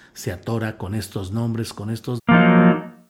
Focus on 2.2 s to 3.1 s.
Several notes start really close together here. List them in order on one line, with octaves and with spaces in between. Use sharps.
A#3 F3 D#4 F#3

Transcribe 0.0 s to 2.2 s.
se atora con estos nombres, con estos